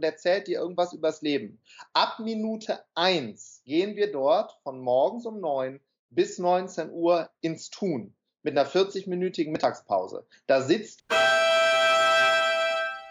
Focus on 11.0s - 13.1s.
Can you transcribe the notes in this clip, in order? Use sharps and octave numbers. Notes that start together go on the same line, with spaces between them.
E5 G5